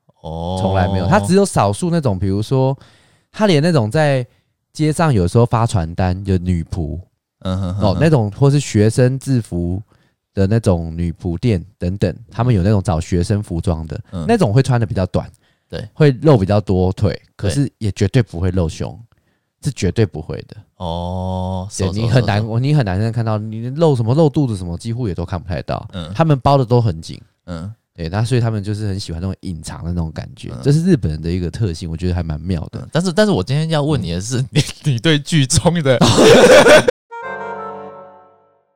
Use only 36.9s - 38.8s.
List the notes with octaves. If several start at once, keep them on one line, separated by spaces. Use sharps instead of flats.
A#4
G2 D3 F#3 C5
A#4
A4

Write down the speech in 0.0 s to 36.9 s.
哦，从来没有。他只有少数那种，比如说，他连那种在街上有时候发传单的女仆，嗯哼，哼，哦，那种或是学生制服的那种女仆店等等，他们有那种找学生服装的，嗯、那种会穿的比较短，对，会露比较多腿，可是也绝对不会露胸。是绝对不会的。哦，对，你很难，你很难看到你露什么露肚子什么，几乎也都看不太到。嗯，他们包的都很紧。嗯，对，那所以他们就是很喜欢那种隐藏的那种感觉，这是日本人的一个特性，我觉得还蛮妙的。但是，但是我今天要问你的是，你你对剧中的